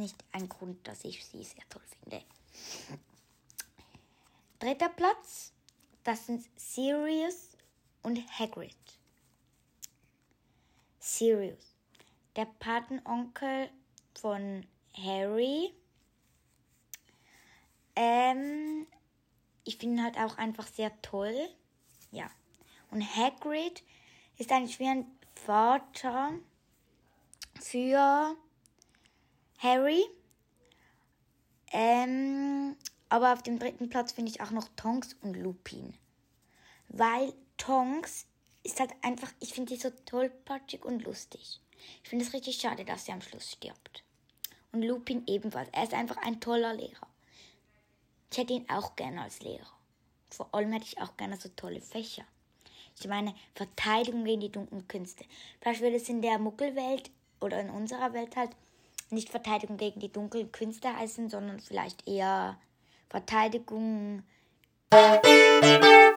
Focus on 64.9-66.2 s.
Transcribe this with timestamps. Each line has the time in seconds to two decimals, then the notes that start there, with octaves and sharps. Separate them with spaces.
64.92 G#3
65.24 D4 A4 B4
65.62 D3 E5
65.82 G4 A4